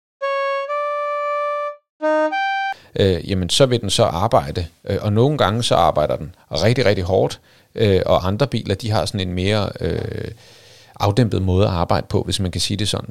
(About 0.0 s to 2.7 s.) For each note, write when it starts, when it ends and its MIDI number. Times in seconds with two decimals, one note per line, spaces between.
0.22 0.64 73
0.69 1.67 74
2.02 2.26 63
2.32 2.70 79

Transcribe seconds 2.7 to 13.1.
øh, jamen så vil den så arbejde. Øh, og nogle gange så arbejder den rigtig, rigtig hårdt, øh, og andre biler, de har sådan en mere øh, afdæmpet måde at arbejde på, hvis man kan sige det sådan.